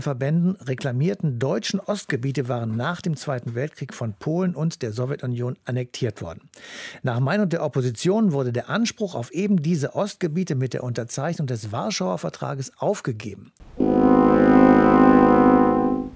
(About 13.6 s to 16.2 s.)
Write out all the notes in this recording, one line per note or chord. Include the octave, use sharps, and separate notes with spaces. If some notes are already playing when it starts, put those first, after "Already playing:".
G#1 B3 C4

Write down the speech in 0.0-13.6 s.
Verbänden reklamierten deutschen Ostgebiete waren nach dem Zweiten Weltkrieg von Polen und der Sowjetunion annektiert worden. Nach Meinung der Opposition wurde der Anspruch auf eben diese Ostgebiete mit der Unterzeichnung des Warschauer Vertrages aufgegeben.